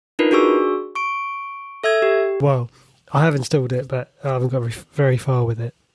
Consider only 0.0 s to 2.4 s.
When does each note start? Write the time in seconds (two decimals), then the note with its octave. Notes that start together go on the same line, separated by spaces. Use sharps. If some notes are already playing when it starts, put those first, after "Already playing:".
0.19 D4 D#4 F4 A#4 B4
0.31 D4 F#4 G#4 C#6 E6
0.95 C#6 D7
1.84 A4 E5 E6 G#6
2.02 G4